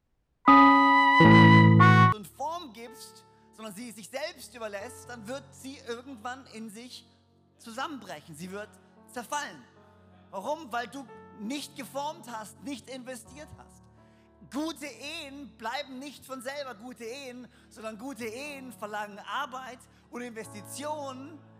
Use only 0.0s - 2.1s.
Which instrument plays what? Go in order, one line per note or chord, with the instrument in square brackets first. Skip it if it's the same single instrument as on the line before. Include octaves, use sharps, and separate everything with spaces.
[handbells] C#4 D#6 [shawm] B5
[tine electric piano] A2 E3
[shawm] F#4 [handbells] C#6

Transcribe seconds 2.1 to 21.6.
und Form gibst, sondern sie sich selbst überlässt, dann wird sie irgendwann in sich zusammenbrechen. Sie wird zerfallen. Warum? Weil du nicht geformt hast, nicht investiert hast. Gute Ehen bleiben nicht von selber gute Ehen, sondern gute Ehen verlangen Arbeit und Investitionen